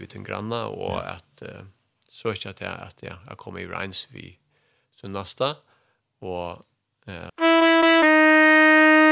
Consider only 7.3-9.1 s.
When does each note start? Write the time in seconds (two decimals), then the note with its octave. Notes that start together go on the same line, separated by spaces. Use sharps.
7.41 E4
7.61 E4
7.82 E4
8.03 D#4